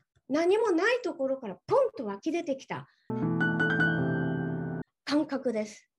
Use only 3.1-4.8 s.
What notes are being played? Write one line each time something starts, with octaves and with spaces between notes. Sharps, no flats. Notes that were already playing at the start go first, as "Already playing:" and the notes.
Already playing: B2 A3
E3
A3 F#6
A3 F#6
G6
E3 F#6
C3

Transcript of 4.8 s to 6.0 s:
感覚です。